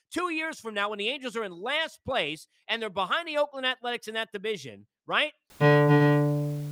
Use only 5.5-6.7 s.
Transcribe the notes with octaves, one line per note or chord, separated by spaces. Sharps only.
D3
D3